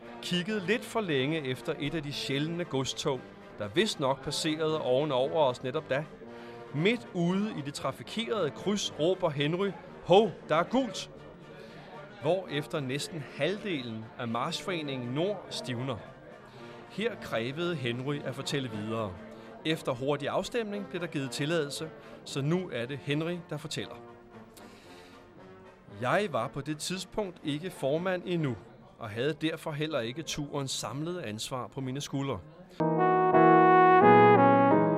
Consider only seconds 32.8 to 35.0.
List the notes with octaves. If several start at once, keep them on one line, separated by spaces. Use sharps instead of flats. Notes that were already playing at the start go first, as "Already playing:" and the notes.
Already playing: E3 A#3 D#4
F#4
E3 A#3 E4 F#4
A#2 F#3 B3 E4 G#4
C#4
E3 G#3 D#4